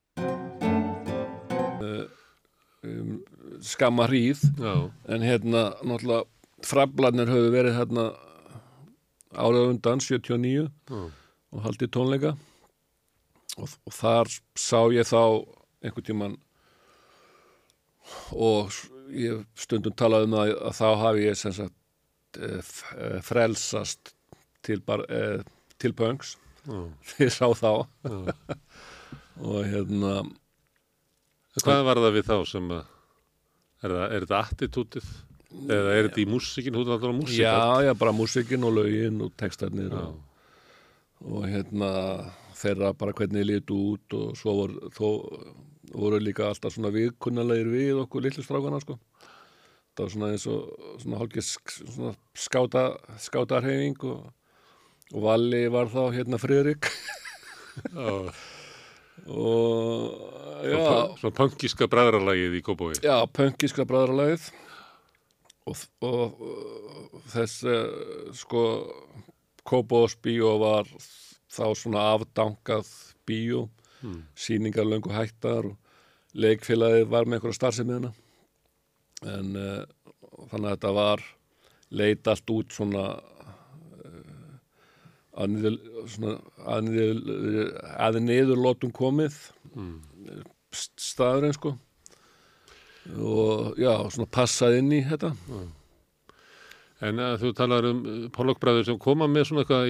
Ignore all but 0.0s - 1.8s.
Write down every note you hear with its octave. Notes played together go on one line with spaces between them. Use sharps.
C3 F#3 C4 F#5
G5
F#2 D3 A3 D4 F#5
A2 G3 C4
B2 F#3 C4 F#5
G5